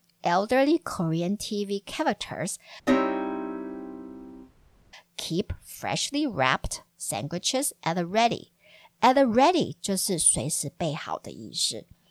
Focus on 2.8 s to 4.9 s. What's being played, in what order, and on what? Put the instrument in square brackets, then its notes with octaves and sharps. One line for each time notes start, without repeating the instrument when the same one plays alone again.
[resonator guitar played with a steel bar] G3 C4 D#4 E4 C#5